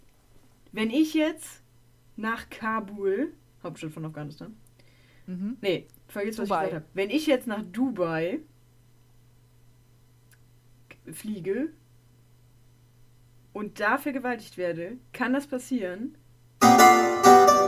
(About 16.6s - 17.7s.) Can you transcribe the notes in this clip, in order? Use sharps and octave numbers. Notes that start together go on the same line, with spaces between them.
A#2 B3 C4 G4 D#6
F4 A4 D5 F#5 B5 C6
G3 B3 F#4 G4
D5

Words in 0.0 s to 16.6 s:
Wenn ich jetzt nach Kabul Hauptstadt von Afghanistan. Mhm. Nee, vergiss, was Dubai. ich gesagt habe. Wenn ich jetzt nach Dubai fliege und da vergewaltigt werde, kann das passieren,